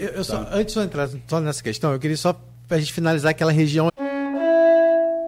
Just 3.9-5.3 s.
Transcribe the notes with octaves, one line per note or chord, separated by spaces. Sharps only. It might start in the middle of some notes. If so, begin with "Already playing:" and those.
C#4
E4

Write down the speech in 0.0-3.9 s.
Eu, eu só, tá? antes de eu entrar só nessa questão, eu queria só pra gente finalizar aquela região